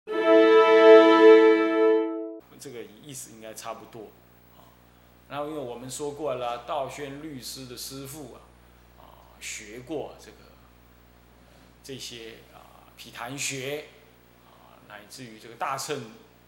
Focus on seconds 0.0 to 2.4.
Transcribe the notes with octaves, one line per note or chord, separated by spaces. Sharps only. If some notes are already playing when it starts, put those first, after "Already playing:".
E4 A4